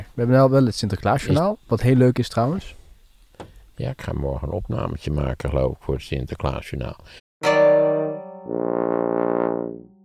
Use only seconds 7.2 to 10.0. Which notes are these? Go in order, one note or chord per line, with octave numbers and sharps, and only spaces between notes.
D#3 F#3 G3 D5
A#1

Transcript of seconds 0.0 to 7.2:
We hebben nou wel het Sinterklaasjournaal, wat heel leuk is trouwens. Ja, ik ga morgen een opnametje maken, geloof ik, voor het Sinterklaasjournaal.